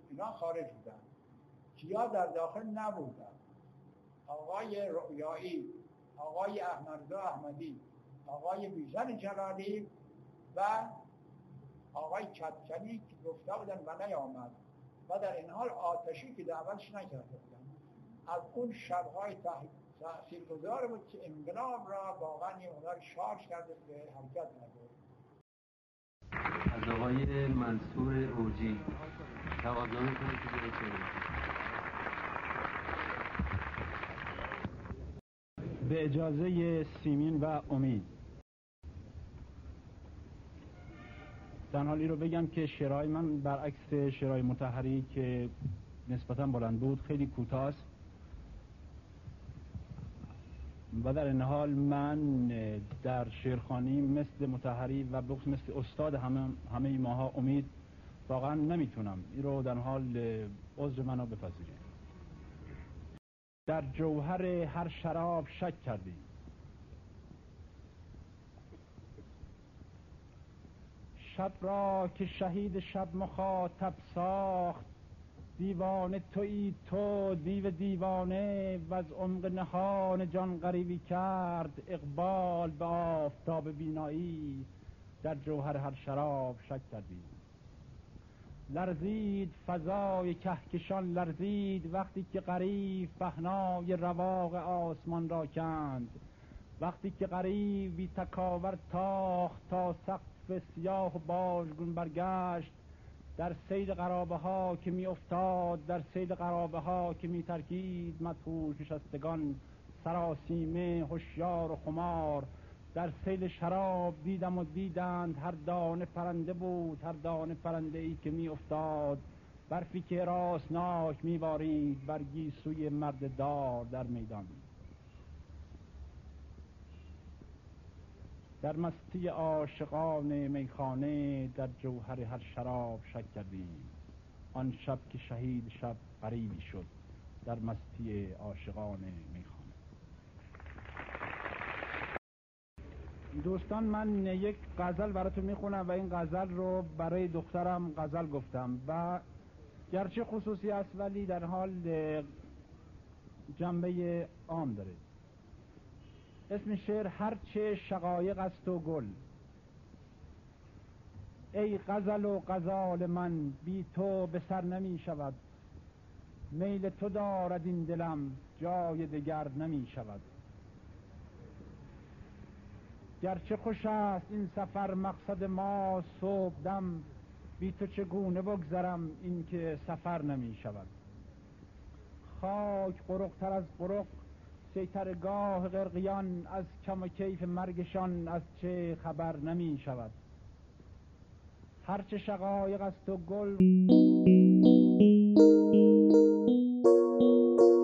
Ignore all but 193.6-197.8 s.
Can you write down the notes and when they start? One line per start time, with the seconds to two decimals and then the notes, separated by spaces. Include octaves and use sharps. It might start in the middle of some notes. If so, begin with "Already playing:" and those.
Already playing: F#3
193.89 B3 D#4
194.26 F#3
194.63 B3 D#4
195.00 G#3
195.36 D#4 A#4
195.73 G#3
196.10 D#4 A#4
196.48 B3
196.84 F4 A#4 C#5
197.20 B3
197.58 F4 A#4 C#5